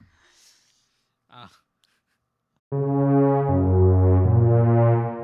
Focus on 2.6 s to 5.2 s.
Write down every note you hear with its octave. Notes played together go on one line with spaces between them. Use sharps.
C#3
F#2
A#2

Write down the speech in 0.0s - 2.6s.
uh,